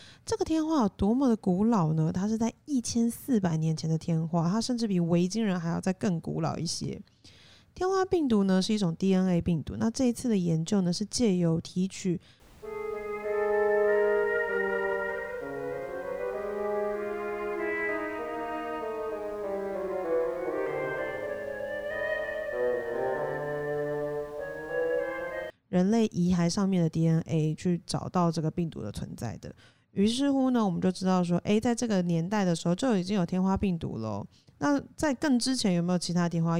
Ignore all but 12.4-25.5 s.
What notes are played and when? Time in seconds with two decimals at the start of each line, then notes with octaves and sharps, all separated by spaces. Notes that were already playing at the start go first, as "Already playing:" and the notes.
12.62 A3 G#4
12.93 G#3
13.24 G#3 A4
13.86 A#4
14.47 G3
15.10 C5
15.25 B4
15.41 C#3 A#4
15.56 B4
15.72 F3 C5
15.87 F#3
16.02 F#3 B4
16.18 G3
16.33 G#3 G4
16.95 F4
17.57 E4
17.89 D#4
18.19 A#3
18.81 A3
19.12 G#3
19.42 G3 E4
19.74 F#3 F4
20.04 E3 F#4
20.20 F4
20.25 F3
20.36 F#4
20.45 D#3
20.51 G4
20.66 D3 C5
20.83 C3
20.98 A2 D5
21.13 G#2
21.20 D5
21.28 C#5
21.59 D5
21.90 A2 D#5
22.21 D5
22.52 B2 D#5
22.72 A#2
22.83 D5
22.93 C3
23.14 D3
24.38 D#3 C#5
24.68 E3
25.00 E3 C5
25.20 F3
25.31 D#5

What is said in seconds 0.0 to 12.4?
这个天花有多么的古老呢？它是在一千四百年前的天花，它甚至比维京人还要再更古老一些。天花病毒呢是一种 DNA 病毒，那这一次的研究呢是借由提取。